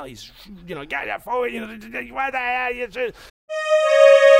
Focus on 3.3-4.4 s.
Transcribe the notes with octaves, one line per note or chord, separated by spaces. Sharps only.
D#5
C#5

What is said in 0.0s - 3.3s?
He's, you know, get that forward, you know, what the hell? you should-"